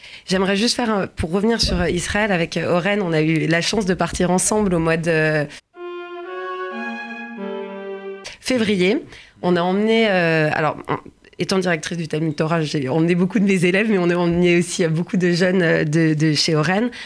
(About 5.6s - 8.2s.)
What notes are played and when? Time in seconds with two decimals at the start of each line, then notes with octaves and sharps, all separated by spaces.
5.77 F4
6.26 F#4 C#5
6.74 A#3 G#5
7.37 G3 A4
7.67 G4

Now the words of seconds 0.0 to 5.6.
J'aimerais juste faire, pour revenir sur Israël, avec euh, Oren, on a eu la chance de partir ensemble au mois de